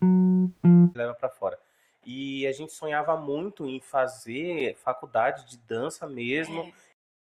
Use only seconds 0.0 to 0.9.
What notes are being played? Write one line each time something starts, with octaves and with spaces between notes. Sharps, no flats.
F#3
F3